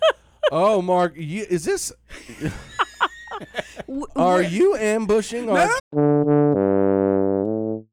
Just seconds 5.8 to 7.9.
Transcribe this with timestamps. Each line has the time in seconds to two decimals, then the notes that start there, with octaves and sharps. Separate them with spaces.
5.95 D3
6.24 D3
6.54 G2
7.44 A2